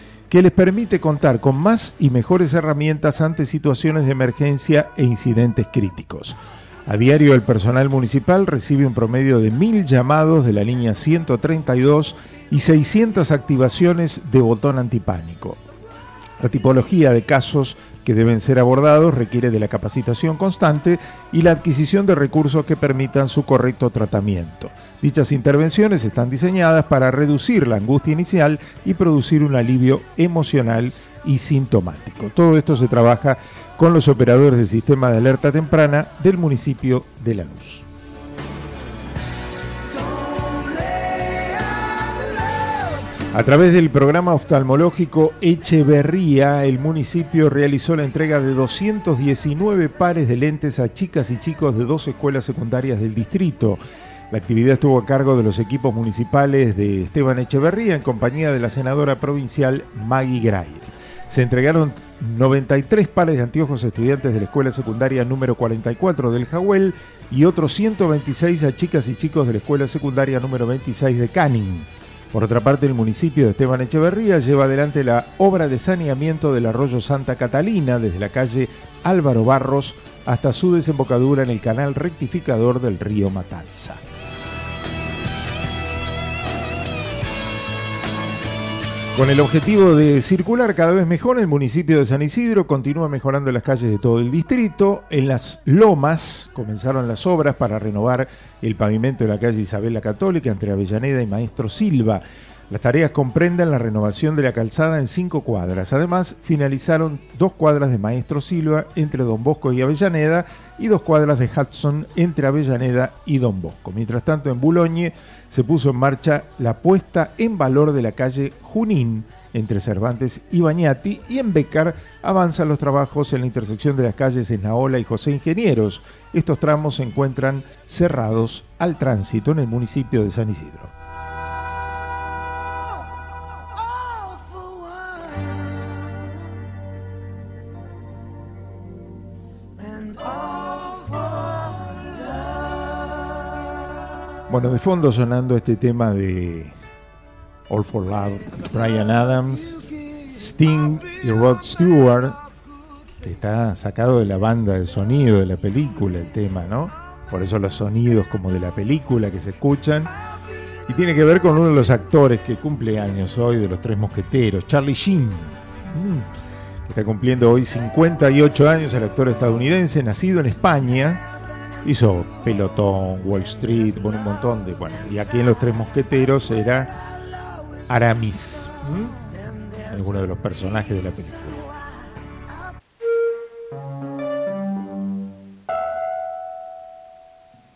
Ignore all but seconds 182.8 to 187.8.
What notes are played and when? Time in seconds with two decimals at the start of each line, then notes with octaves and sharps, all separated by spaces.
183.02 A#4
183.72 C#3
184.01 C#3
184.19 D5
184.47 G3
184.76 G2
185.69 E5 F#5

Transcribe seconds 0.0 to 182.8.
que les permite contar con más y mejores herramientas ante situaciones de emergencia e incidentes críticos. A diario el personal municipal recibe un promedio de mil llamados de la línea 132 y 600 activaciones de botón antipánico. La tipología de casos que deben ser abordados requiere de la capacitación constante y la adquisición de recursos que permitan su correcto tratamiento. Dichas intervenciones están diseñadas para reducir la angustia inicial y producir un alivio emocional y sintomático. Todo esto se trabaja con los operadores del sistema de alerta temprana del municipio de Lanús. A través del programa oftalmológico Echeverría, el municipio realizó la entrega de 219 pares de lentes a chicas y chicos de dos escuelas secundarias del distrito. La actividad estuvo a cargo de los equipos municipales de Esteban Echeverría en compañía de la senadora provincial Maggie Gray. Se entregaron 93 pares de anteojos a estudiantes de la escuela secundaria número 44 del Jahuel y otros 126 a chicas y chicos de la escuela secundaria número 26 de Canning. Por otra parte, el municipio de Esteban Echeverría lleva adelante la obra de saneamiento del arroyo Santa Catalina desde la calle Álvaro Barros hasta su desembocadura en el canal rectificador del río Matanza. Con el objetivo de circular cada vez mejor, el municipio de San Isidro continúa mejorando las calles de todo el distrito. En las lomas comenzaron las obras para renovar el pavimento de la calle Isabel la Católica entre Avellaneda y Maestro Silva. Las tareas comprenden la renovación de la calzada en cinco cuadras. Además, finalizaron dos cuadras de Maestro Silva entre Don Bosco y Avellaneda y dos cuadras de Hudson entre Avellaneda y Don Bosco. Mientras tanto, en Boulogne se puso en marcha la puesta en valor de la calle Junín entre Cervantes y Bañati y en Becar avanzan los trabajos en la intersección de las calles Esnaola y José Ingenieros. Estos tramos se encuentran cerrados al tránsito en el municipio de San Isidro. Bueno, de fondo sonando este tema de All for Love, Brian Adams, Sting y Rod Stewart, que está sacado de la banda de sonido de la película, el tema, ¿no? Por eso los sonidos como de la película que se escuchan. Y tiene que ver con uno de los actores que cumple años hoy de los Tres Mosqueteros, Charlie Sheen. Mm, que está cumpliendo hoy 58 años, el actor estadounidense, nacido en España, hizo Pelotón, Wall Street, bueno, un montón de. Bueno, y aquí en Los Tres Mosqueteros era Aramis, ¿m? alguno de los personajes de la película.